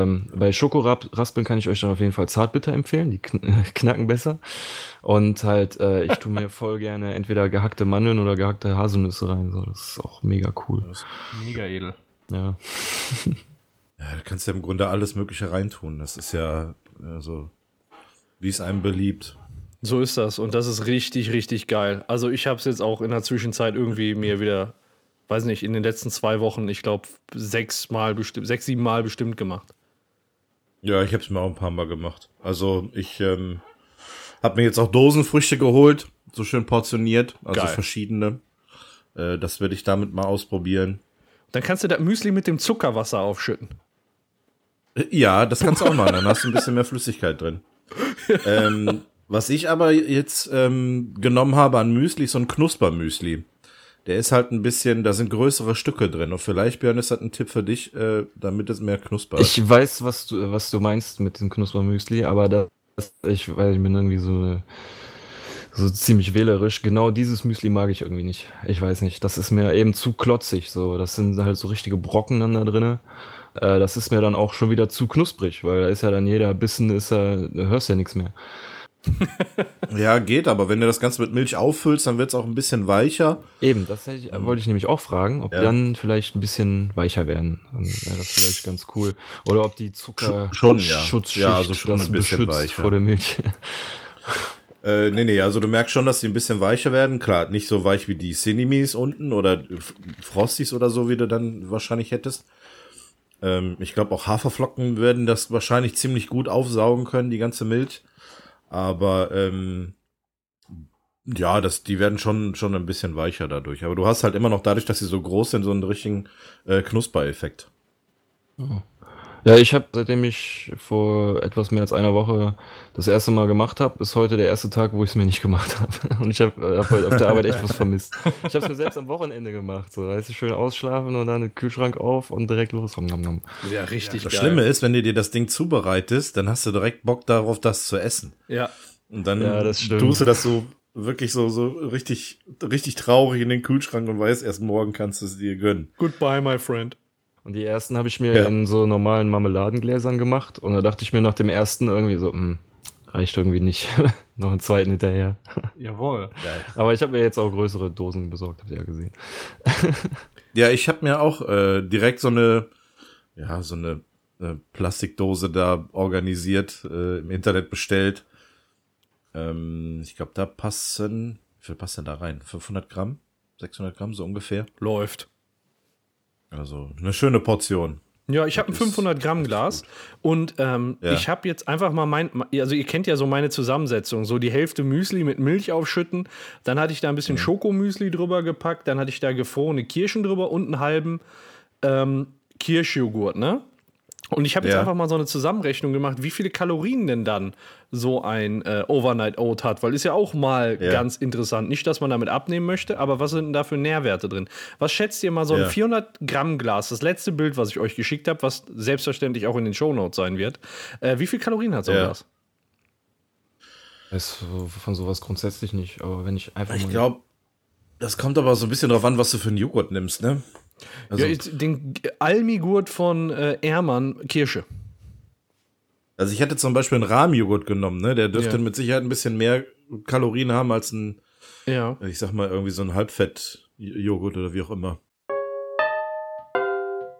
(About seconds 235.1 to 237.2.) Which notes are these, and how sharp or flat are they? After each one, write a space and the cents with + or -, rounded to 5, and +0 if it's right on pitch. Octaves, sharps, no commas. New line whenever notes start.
G#4 -40 C#5 +0
D#5 +0 A5 +0
G4 +0 C5 -40 F5 +10